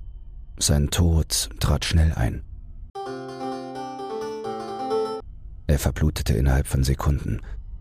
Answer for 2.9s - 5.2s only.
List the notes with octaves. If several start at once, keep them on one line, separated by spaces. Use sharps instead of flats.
G4
C3 F4
F4
C4 G4
F4
D4 G4
G4
A3
D4 D5
A2 G4
F4
G4
C4
A3 A4
A4